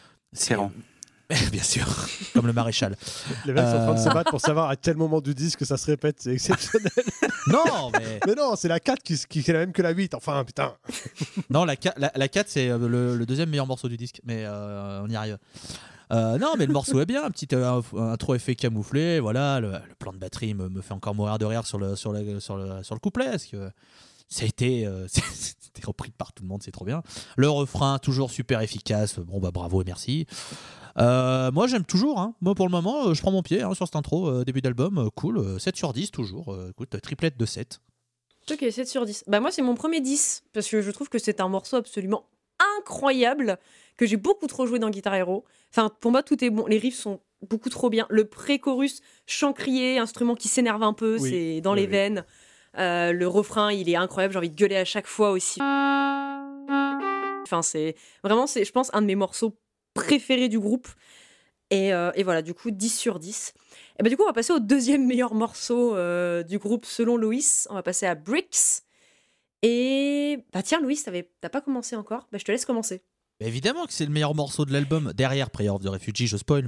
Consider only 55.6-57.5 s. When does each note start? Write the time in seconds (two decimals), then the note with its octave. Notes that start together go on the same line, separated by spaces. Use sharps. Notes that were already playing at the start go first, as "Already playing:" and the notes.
Already playing: C#4
56.69 C#4
57.02 G4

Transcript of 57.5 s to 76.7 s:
Enfin, c'est vraiment, c'est, je pense, un de mes morceaux préférés du groupe. Et, euh, et voilà, du coup, 10 sur 10. Et bah, du coup, on va passer au deuxième meilleur morceau euh, du groupe selon Loïs. On va passer à Bricks. Et bah tiens, Louis, t'as pas commencé encore Bah je te laisse commencer. Évidemment que c'est le meilleur morceau de l'album, derrière Prayer of the Refugee, je spoil,